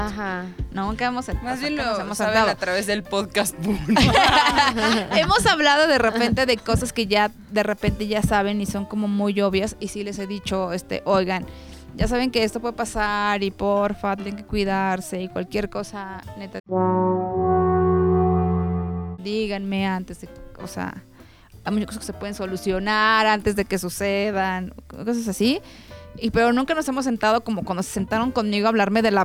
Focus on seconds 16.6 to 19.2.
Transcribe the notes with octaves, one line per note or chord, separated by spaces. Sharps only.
G#2 F#3
F2 F#4